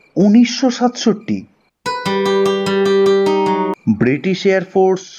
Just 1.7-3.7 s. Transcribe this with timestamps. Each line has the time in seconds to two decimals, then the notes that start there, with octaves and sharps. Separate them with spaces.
1.86 B4
2.06 G3
2.25 G4
2.45 G4
2.66 G3
2.85 G4
3.06 G4
3.26 D#4
3.46 F#3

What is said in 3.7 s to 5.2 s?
British air force